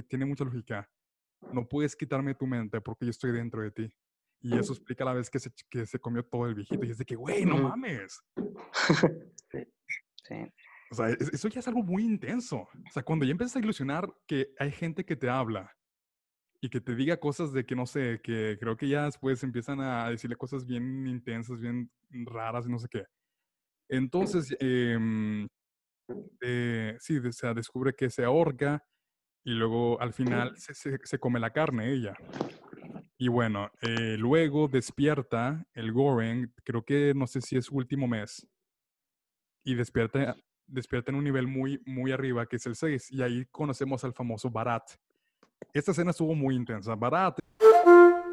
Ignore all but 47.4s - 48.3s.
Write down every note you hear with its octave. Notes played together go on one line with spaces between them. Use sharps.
A4
F5
F4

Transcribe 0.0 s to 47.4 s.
tiene mucha lógica. No puedes quitarme tu mente porque yo estoy dentro de ti. Y eso explica la vez que se, que se comió todo el viejito. Y es de que, güey, no mames. Sí. O sea, es- eso ya es algo muy intenso. O sea, cuando ya empiezas a ilusionar que hay gente que te habla y que te diga cosas de que no sé, que creo que ya después empiezan a decirle cosas bien intensas, bien raras y no sé qué. Entonces, em, eh, sí, o sea, descubre que se ahorca y luego al final se, se- se come la carne ella. Y bueno, eh, luego despierta el Goren, creo que no sé si es último mes, y despierta, despierta en un nivel muy, muy arriba, que es el 6, y ahí conocemos al famoso Barat, esta escena estuvo muy intensa. Barat